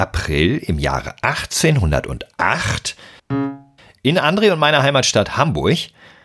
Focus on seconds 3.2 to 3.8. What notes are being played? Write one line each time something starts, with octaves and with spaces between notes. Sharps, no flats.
C#3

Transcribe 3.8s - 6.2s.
in André und meiner Heimatstadt Hamburg